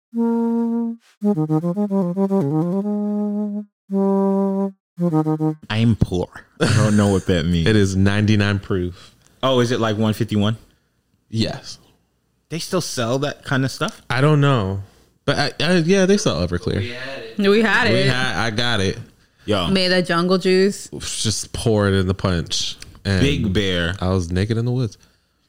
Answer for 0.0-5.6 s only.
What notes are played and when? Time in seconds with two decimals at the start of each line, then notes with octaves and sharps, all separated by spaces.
0.14 A#3
1.22 G#3
1.36 D#3
1.48 D#3
1.62 F3
1.75 G#3
1.89 G3
2.02 F3
2.15 G3
2.29 G3
2.41 C#3
2.51 D#3
2.62 F3
2.73 G3
2.83 G#3
3.90 G3
4.98 F3
5.11 D#3
5.25 D#3
5.39 D#3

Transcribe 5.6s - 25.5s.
I'm poor. I don't know what that means. It is 99 proof. Oh, is it like 151? Yes. They still sell that kind of stuff? I don't know. But I, I, yeah, they sell Everclear. We had it. We had We it. had, I got it. Yo, Made that jungle juice. Just pour it in the punch. And Big Bear, I was naked in the woods.